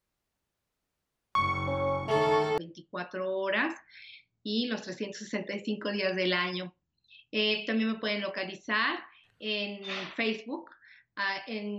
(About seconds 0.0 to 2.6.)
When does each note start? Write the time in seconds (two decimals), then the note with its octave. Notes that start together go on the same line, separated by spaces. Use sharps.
1.35 F#1 C#6
1.68 C#4
2.08 D#3 A3 A4